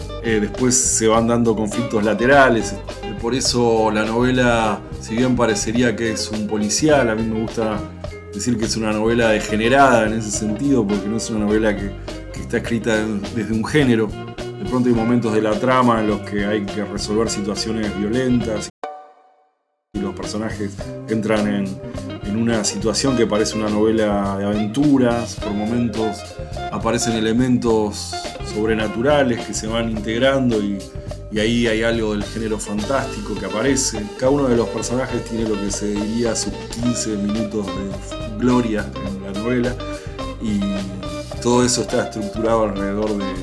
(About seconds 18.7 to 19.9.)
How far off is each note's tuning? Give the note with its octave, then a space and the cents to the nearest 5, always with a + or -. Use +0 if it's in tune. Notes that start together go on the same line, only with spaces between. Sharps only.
D5 +0 F#5 +25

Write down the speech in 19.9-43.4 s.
y los personajes entran en, en una situación que parece una novela de aventuras, por momentos aparecen elementos sobrenaturales que se van integrando y, ahí hay algo del género fantástico que aparece. Cada uno de los personajes tiene lo que se diría sus 15 minutos de gloria en la novela y todo eso está estructurado alrededor